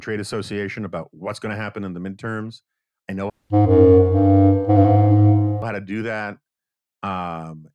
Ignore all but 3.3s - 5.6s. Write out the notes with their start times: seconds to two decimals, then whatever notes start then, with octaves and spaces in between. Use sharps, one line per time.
3.52 G#2
3.66 F#2
4.10 G2
4.68 G#2
4.77 G2
4.85 G#2